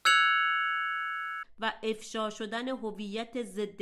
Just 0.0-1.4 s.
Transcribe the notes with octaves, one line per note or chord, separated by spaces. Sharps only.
E6 F#6 G#6 C#7 F7 F#7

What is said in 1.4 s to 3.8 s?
و افشا شدن هویت ضد